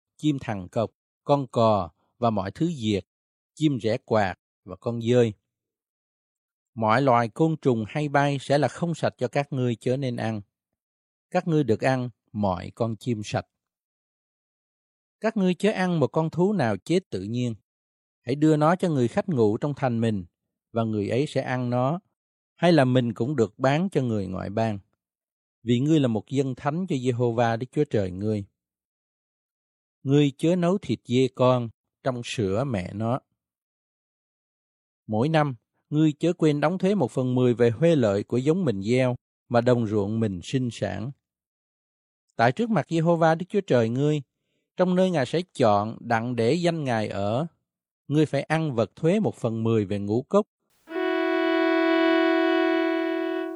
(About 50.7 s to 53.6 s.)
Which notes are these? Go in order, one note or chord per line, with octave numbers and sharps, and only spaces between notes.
E4 F#4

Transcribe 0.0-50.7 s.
chim thằng cọc, con cò và mọi thứ diệt, chim rẽ quạt và con dơi. Mọi loài côn trùng hay bay sẽ là không sạch cho các ngươi chớ nên ăn. Các ngươi được ăn mọi con chim sạch. Các ngươi chớ ăn một con thú nào chết tự nhiên. Hãy đưa nó cho người khách ngủ trong thành mình, và người ấy sẽ ăn nó, hay là mình cũng được bán cho người ngoại bang vì ngươi là một dân thánh cho Jehovah Đức Chúa Trời ngươi. Ngươi chớ nấu thịt dê con trong sữa mẹ nó. Mỗi năm, ngươi chớ quên đóng thuế một phần mười về huê lợi của giống mình gieo mà đồng ruộng mình sinh sản. Tại trước mặt Jehovah Đức Chúa Trời ngươi, trong nơi Ngài sẽ chọn đặng để danh Ngài ở, ngươi phải ăn vật thuế một phần mười về ngũ cốc,